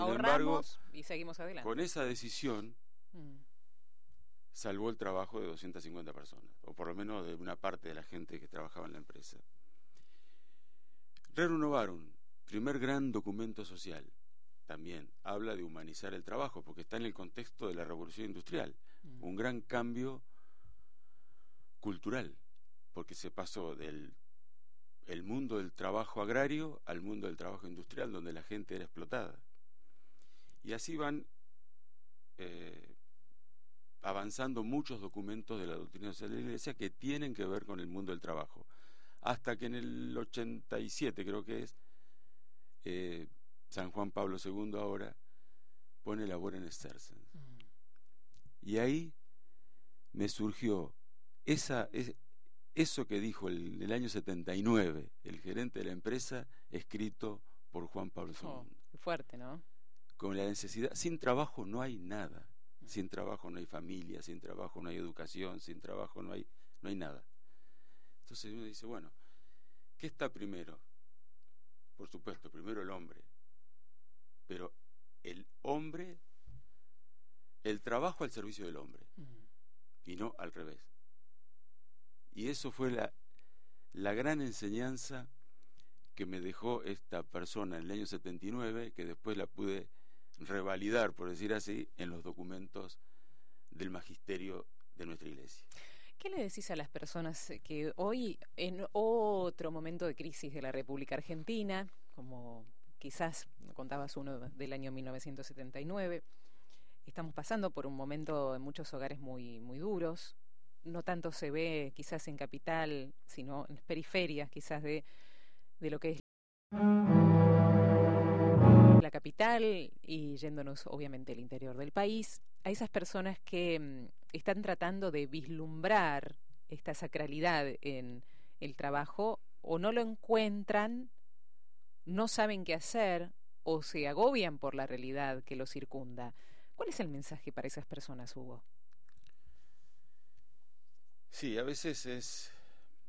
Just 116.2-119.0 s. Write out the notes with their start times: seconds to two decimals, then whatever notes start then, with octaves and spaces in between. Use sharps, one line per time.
116.73 G#3
117.07 G#2 E3 G3
118.57 F2 A#2 D#3 F#3 G#3